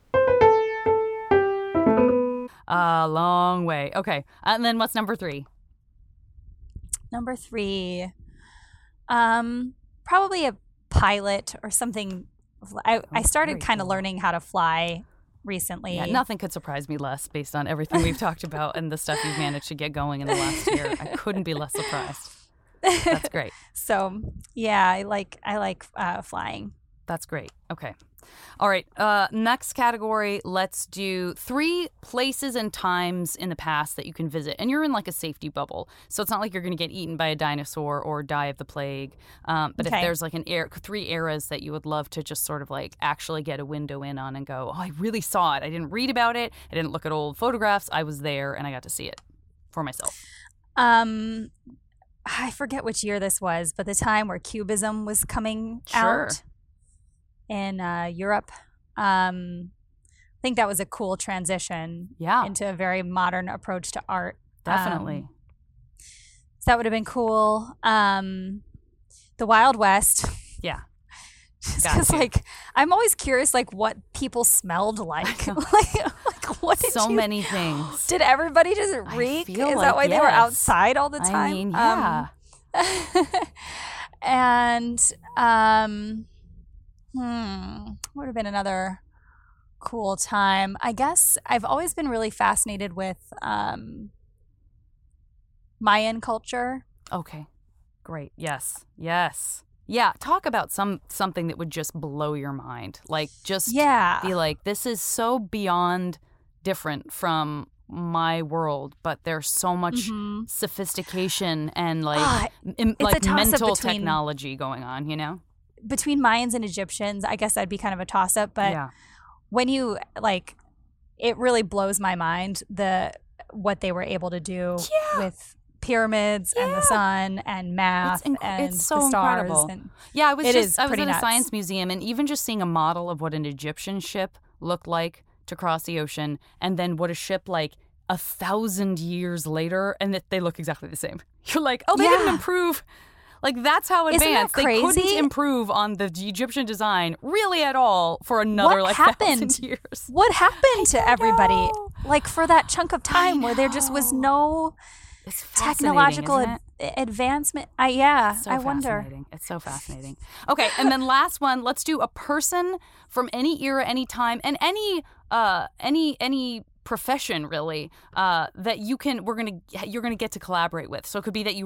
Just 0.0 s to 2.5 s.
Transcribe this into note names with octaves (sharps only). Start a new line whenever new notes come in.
C5
B4
A4
A4
G4
E4
A3
B3
B3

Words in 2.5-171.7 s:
A long way. Okay. And then what's number three? Number three, um, probably a pilot or something. I, I Oh, started kind of learning how to fly recently. Yeah, nothing could surprise me less based on everything we've talked about and the stuff you've managed to get going in the last year. I couldn't be less surprised. That's great. so yeah, I like I like uh, flying. That's great. Okay. All right. Uh, next category. Let's do three places and times in the past that you can visit, and you're in like a safety bubble, so it's not like you're going to get eaten by a dinosaur or die of the plague. Um, but if there's like an air, three eras that you would love to just sort of like actually get a window in on and go, oh, I really saw it. I didn't read about it. I didn't look at old photographs. I was there and I got to see it for myself. Um, I forget which year this was, but the time where Cubism was coming Sure. out in uh, Europe. Um, I think that was a cool transition Yeah, into a very modern approach to art. definitely. Um, so that would have been cool. Um, the Wild West. Yeah. Just because, like, I'm always curious, like, what people smelled like. like, like, what did so you- many things. Did everybody just reek? Is like that why they were outside all the time? I mean, Um, yeah. and um, hmm, would have been another cool time. I guess I've always been really fascinated with um, Mayan culture. okay. Great. Yes. Yes. Yeah. Talk about some something that would just blow your mind. Like just Yeah, be like, this is so beyond different from my world, but there's so much Mhm. sophistication and like Ah, im- like mental between- technology going on, you know? Between Mayans and Egyptians, I guess that'd be kind of a toss up. But yeah. when you like, it really blows my mind the what they were able to do Yeah. with pyramids and the sun and math inc- and it's so the stars incredible. Yeah, I was It just I was at a science museum and even just seeing a model of what an Egyptian ship looked like to cross the ocean and then what a ship like a thousand years later and that they look exactly the same. You're like, oh, they didn't improve. Like that's how Isn't that advanced they couldn't improve on the Egyptian design really at all for another What like happened? thousand years. what happened to everybody know. like for that chunk of time where there just was no technological isn't ad- it? advancement I yeah so i wonder. It's so fascinating. Okay, and then last one, let's do a person from any era, any time, and any uh any any profession really uh that you can we're gonna you're gonna get to collaborate with so it could be that you